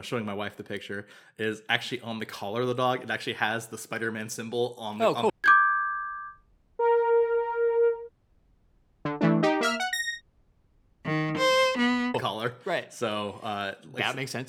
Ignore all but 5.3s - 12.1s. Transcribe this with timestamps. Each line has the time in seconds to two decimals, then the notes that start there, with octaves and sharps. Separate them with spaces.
5.44 D6 G6 G#6
6.79 A#4
9.05 D3
9.21 E3 A3 D4
9.43 D#4 G4
9.61 A#3 E5 F6
9.80 F#5
9.93 A#6
11.05 D#3
11.37 C5
11.78 B3